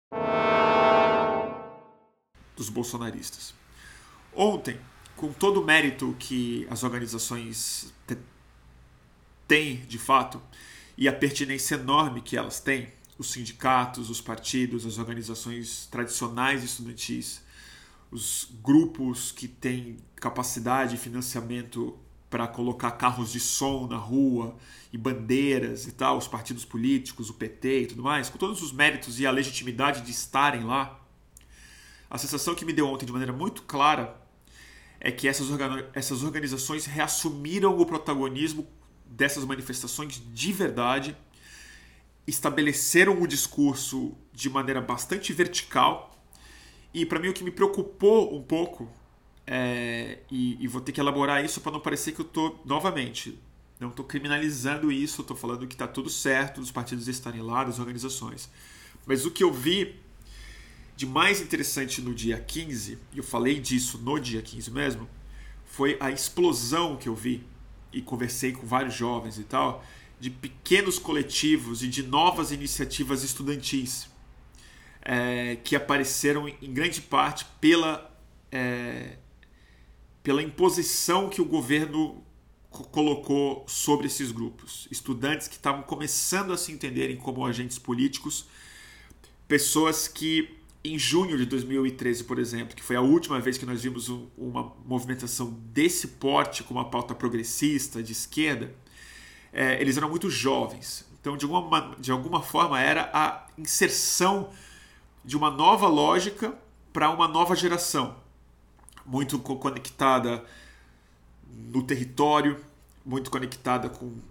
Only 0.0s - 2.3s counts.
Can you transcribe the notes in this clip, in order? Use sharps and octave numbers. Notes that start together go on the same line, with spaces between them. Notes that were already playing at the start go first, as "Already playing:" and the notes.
E2 G2 C3 D#3 A3 A#3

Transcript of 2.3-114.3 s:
dos bolsonaristas. Ontem, com todo o mérito que as organizações têm, de fato, e a pertinência enorme que elas têm, os sindicatos, os partidos, as organizações tradicionais estudantis, os grupos que têm capacidade e financiamento para colocar carros de som na rua e bandeiras e tal, os partidos políticos, o PT e tudo mais, com todos os méritos e a legitimidade de estarem lá, a sensação que me deu ontem de maneira muito clara é que essas, essas organizações reassumiram o protagonismo dessas manifestações de verdade, estabeleceram o discurso de maneira bastante vertical. E para mim o que me preocupou um pouco, é, e, e, vou ter que elaborar isso para não parecer que eu estou novamente, não estou criminalizando isso, estou falando que está tudo certo dos partidos estarem lá, das organizações. Mas o que eu vi de mais interessante no dia 15, e eu falei disso no dia 15 mesmo, foi a explosão que eu vi e conversei com vários jovens e tal, de pequenos coletivos e de novas iniciativas estudantis é, que apareceram em grande parte pela, é, pela imposição que o governo colocou sobre esses grupos. Estudantes que estavam começando a se entenderem como agentes políticos, pessoas que em junho de 2013, por exemplo, que foi a última vez que nós vimos um, uma movimentação desse porte com uma pauta progressista, de esquerda, é, eles eram muito jovens. Então, de alguma, de alguma forma, era a inserção de uma nova lógica para uma nova geração, muito conectada no território, muito conectada com